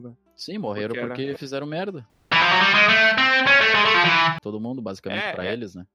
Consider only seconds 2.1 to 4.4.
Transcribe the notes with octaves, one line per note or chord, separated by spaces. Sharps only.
E3
F3
F#3
G3
G#3
A3
C4
C#4
A3
G#3
A3
F3
E3